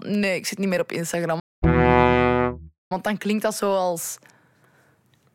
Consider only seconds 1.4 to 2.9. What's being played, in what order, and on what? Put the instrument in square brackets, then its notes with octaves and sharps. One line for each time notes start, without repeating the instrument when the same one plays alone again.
[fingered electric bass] D#2 E3 [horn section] B2